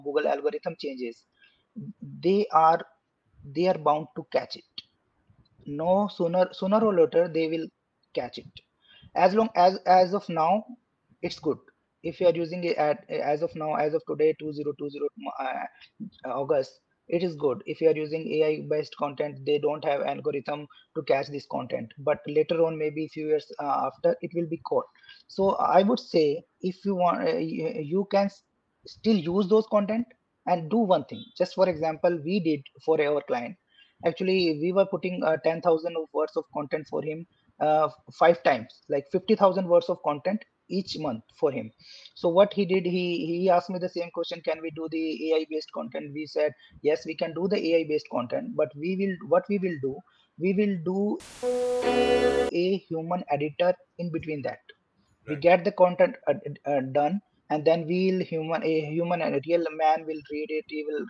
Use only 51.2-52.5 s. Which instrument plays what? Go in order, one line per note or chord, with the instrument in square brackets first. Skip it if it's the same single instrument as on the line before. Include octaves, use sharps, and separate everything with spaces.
[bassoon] B3
[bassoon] C#2 [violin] B3